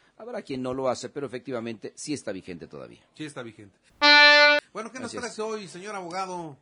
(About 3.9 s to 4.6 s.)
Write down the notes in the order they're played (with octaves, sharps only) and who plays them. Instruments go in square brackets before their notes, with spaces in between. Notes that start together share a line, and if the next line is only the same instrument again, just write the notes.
[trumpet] D4